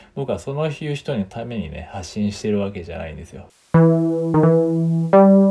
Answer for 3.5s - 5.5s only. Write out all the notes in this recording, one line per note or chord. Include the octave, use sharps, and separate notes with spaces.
E3
D#3
E3
G3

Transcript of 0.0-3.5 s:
僕はそのいう人のためにね発信してるわけじゃないんですよ。